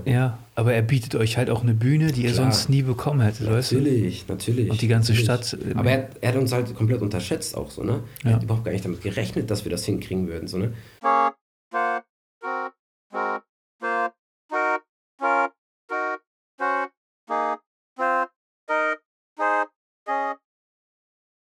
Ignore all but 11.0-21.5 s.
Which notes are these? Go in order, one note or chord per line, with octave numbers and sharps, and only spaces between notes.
A#3 C#4 G#4 C#5
A#3 F4 C5 F#5
C4 F#4 A#4
G#3 C4 F#4 A#4
A#3 F4 C5
D#4 F#4 A#4
C#4 F4 A#4
D#4 F#4 A#4
C#4 F#4 C5 F#5
A#3 D#4 G#4
C4 F4 C5
D#4 A#4 D#5
D#4 G#4 C5
C#4 G#4 D#5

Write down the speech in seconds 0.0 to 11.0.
Ja. Aber er bietet euch halt auch eine Bühne, die ihr Klar. sonst nie bekommen hättet, weißt du? Natürlich, natürlich. Und die ganze natürlich. Stadt, äh, Aber er, hat- er hat uns halt komplett unterschätzt auch so, ne? Er Ja. hat überhaupt gar nicht damit gerechnet, dass wir das hinkriegen würden, so, ne?